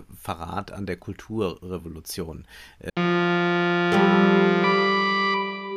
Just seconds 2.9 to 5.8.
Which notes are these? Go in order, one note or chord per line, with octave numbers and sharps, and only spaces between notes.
F3
G3 G4 A4
B5 D6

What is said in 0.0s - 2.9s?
Verrat an der Kulturrevolution.